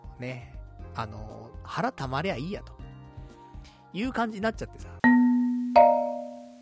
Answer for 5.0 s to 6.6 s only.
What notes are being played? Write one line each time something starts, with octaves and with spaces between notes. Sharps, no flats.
B3
D5 D#5 F5 A#5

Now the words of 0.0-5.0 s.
ね。あの、腹溜まりゃいいやと。いう感じになっちゃってさ。